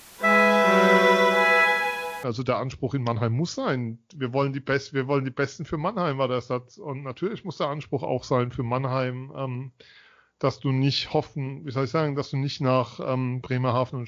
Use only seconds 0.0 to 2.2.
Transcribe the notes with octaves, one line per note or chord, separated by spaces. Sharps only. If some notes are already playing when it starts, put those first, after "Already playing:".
G#3 B4 E5 G#5
F#3 G3
G#5